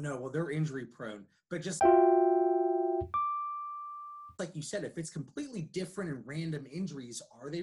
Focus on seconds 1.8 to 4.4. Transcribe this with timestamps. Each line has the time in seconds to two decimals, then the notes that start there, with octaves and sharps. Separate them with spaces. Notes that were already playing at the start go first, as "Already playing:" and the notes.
1.81 F4 F#4 E5 G5
3.14 D6